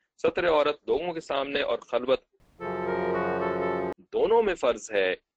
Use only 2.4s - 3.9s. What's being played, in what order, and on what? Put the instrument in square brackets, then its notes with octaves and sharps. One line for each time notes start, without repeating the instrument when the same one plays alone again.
[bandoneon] F#2 C#3 F3 A4
A#4
F#4
A4
A4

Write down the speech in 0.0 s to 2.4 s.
سطر عورت لوگوں کے سامنے اور خلوت